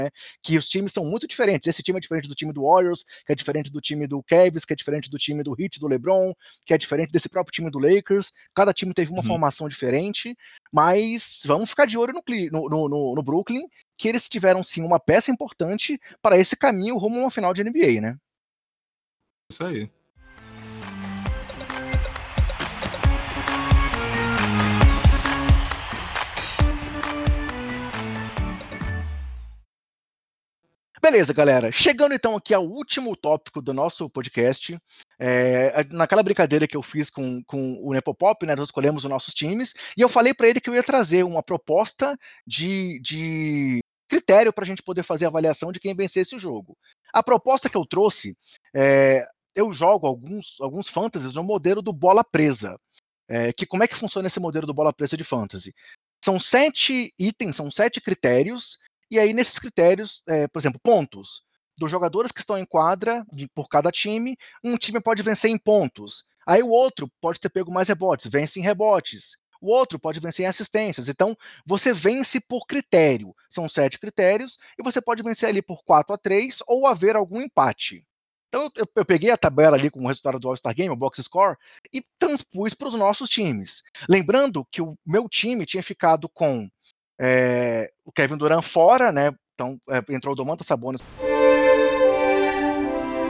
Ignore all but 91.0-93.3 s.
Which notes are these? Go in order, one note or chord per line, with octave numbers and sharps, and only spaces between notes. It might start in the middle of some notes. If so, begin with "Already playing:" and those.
D4 A4 C5
D4 G4
C4 E4 G4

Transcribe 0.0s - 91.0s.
né? Que os times são muito diferentes. Esse time é diferente do time do Warriors, que é diferente do time do Cavs, que é diferente do time do Heat, do LeBron, que é diferente desse próprio time do Lakers. Cada time teve uma uhum. formação diferente, mas vamos ficar de olho no, no, no, no Brooklyn, que eles tiveram sim uma peça importante para esse caminho rumo a uma final de NBA, né? Isso aí. Beleza, galera. Chegando então aqui ao último tópico do nosso podcast, É, naquela brincadeira que eu fiz com, com o Nepopop, né, nós escolhemos os nossos times, e eu falei para ele que eu ia trazer uma proposta de, de critério para a gente poder fazer a avaliação de quem vencesse o jogo. A proposta que eu trouxe, é, eu jogo alguns, alguns fantasies no modelo do bola presa. É, que como é que funciona esse modelo do bola presa de fantasy? São sete itens, são sete critérios, e aí nesses critérios, é, por exemplo, pontos dos jogadores que estão em quadra de, por cada time, um time pode vencer em pontos. Aí o outro pode ter pego mais rebotes, vence em rebotes. O outro pode vencer em assistências. Então, você vence por critério. São sete critérios, e você pode vencer ali por 4 a 3 ou haver algum empate. Então, eu, eu peguei a tabela ali com o resultado do All-Star Game, o box score, e transpus para os nossos times. Lembrando que o meu time tinha ficado com é, o Kevin Durant fora, né? Então, é, entrou o Domantas Sabonis